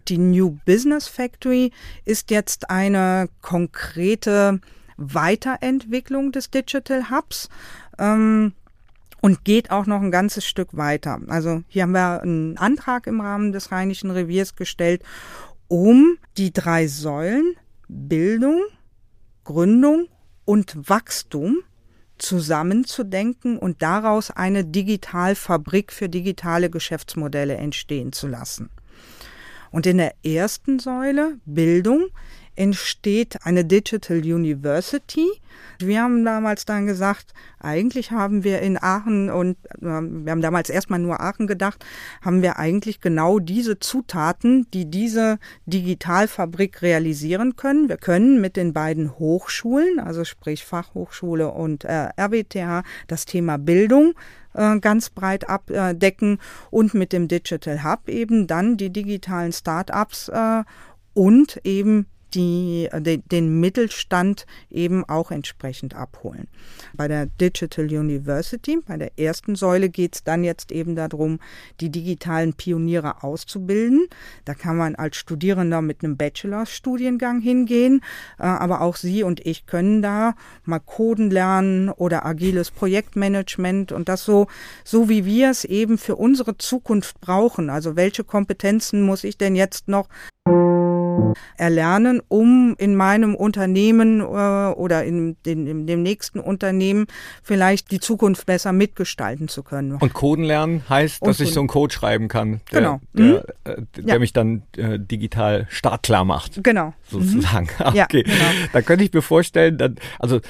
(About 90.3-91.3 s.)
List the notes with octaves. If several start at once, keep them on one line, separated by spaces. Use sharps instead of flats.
F3
A2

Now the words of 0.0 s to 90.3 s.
Die New Business Factory ist jetzt eine konkrete Weiterentwicklung des Digital Hubs. Ähm, und geht auch noch ein ganzes Stück weiter. Also hier haben wir einen Antrag im Rahmen des Rheinischen Reviers gestellt, um die drei Säulen Bildung, Gründung und Wachstum zusammenzudenken und daraus eine Digitalfabrik für digitale Geschäftsmodelle entstehen zu lassen. Und in der ersten Säule, Bildung, entsteht eine Digital University. Wir haben damals dann gesagt, eigentlich haben wir in Aachen und äh, wir haben damals erstmal nur Aachen gedacht, haben wir eigentlich genau diese Zutaten, die diese Digitalfabrik realisieren können. Wir können mit den beiden Hochschulen, also sprich Fachhochschule und äh, RWTH, das Thema Bildung äh, ganz breit abdecken und mit dem Digital Hub eben dann die digitalen Start-ups äh, und eben die, den Mittelstand eben auch entsprechend abholen. Bei der Digital University, bei der ersten Säule geht es dann jetzt eben darum, die digitalen Pioniere auszubilden. Da kann man als Studierender mit einem Bachelorstudiengang hingehen, äh, aber auch Sie und ich können da mal Coden lernen oder agiles Projektmanagement und das so, so wie wir es eben für unsere Zukunft brauchen. Also welche Kompetenzen muss ich denn jetzt noch